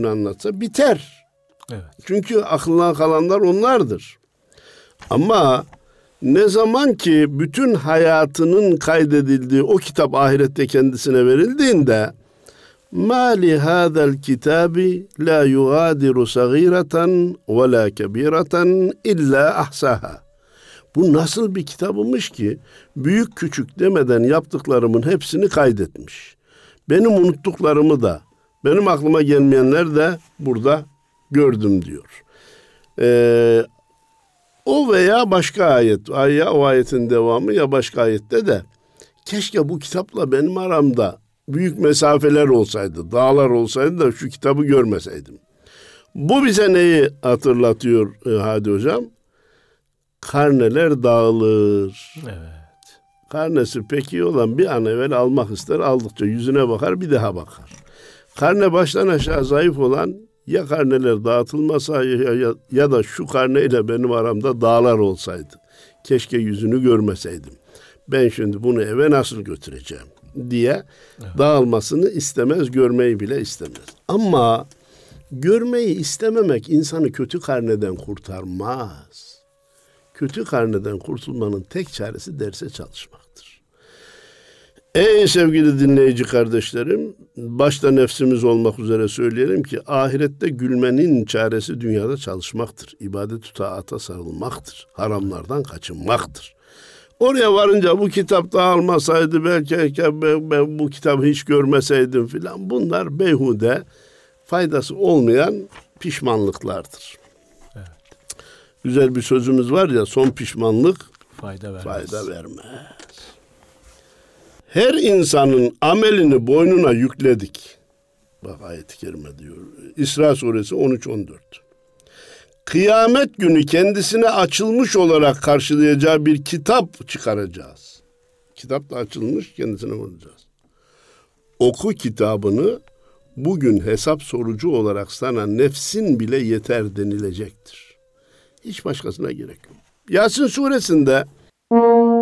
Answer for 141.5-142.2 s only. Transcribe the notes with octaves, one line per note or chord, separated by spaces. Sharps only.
A#3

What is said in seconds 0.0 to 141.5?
anlatsa biter. Evet. Çünkü aklına kalanlar onlardır. Ama ne zaman ki bütün hayatının kaydedildiği o kitap ahirette kendisine verildiğinde hadal kitabi la yugadiru sagireten ve la kebireten illa ahsaha. Bu nasıl bir kitabımış ki büyük küçük demeden yaptıklarımın hepsini kaydetmiş. Benim unuttuklarımı da benim aklıma gelmeyenler de burada gördüm diyor. Ee, o veya başka ayet, ya o ayetin devamı ya başka ayette de keşke bu kitapla benim aramda büyük mesafeler olsaydı, dağlar olsaydı da şu kitabı görmeseydim. Bu bize neyi hatırlatıyor e, Hadi Hocam? Karneler dağılır. Evet. Karnesi peki olan bir an evvel almak ister, aldıkça yüzüne bakar bir daha bakar. Karne baştan aşağı zayıf olan ya karneler dağıtılmasa ya, ya, ya da şu karneyle benim aramda dağlar olsaydı. Keşke yüzünü görmeseydim. Ben şimdi bunu eve nasıl götüreceğim diye evet. dağılmasını istemez, görmeyi bile istemez. Ama görmeyi istememek insanı kötü karneden kurtarmaz. Kötü karneden kurtulmanın tek çaresi derse çalışmaktır. Ey sevgili dinleyici kardeşlerim, başta nefsimiz olmak üzere söyleyelim ki ahirette gülmenin çaresi dünyada çalışmaktır. İbadet taata sarılmaktır. Haramlardan kaçınmaktır. Oraya varınca bu kitap dağılmasaydı belki ben bu kitabı hiç görmeseydim filan. Bunlar beyhude faydası olmayan pişmanlıklardır. Güzel bir sözümüz var ya son pişmanlık fayda vermez. Fayda vermez. Her insanın amelini boynuna yükledik. Bak ayet-i kerime diyor. İsra suresi 13-14. Kıyamet günü kendisine açılmış olarak karşılayacağı bir kitap çıkaracağız. Kitap da açılmış kendisine vuracağız. Oku kitabını bugün hesap sorucu olarak sana nefsin bile yeter denilecektir. Hiç başkasına gerek yok. Yasin suresinde